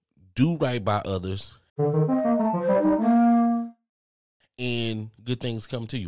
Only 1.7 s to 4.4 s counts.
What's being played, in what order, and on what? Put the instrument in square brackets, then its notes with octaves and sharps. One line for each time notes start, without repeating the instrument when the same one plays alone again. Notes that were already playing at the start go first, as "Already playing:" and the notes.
[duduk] D3 [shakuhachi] A4
[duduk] D#3
[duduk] C4 [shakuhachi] D#5
[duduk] A#3
[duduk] A3 [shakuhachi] A#5
[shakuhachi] A5
[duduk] F3
[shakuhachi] C5
[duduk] G3
[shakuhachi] D#4
[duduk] G3
[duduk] A3 [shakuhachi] A#3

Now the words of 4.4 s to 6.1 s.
and good things come to you.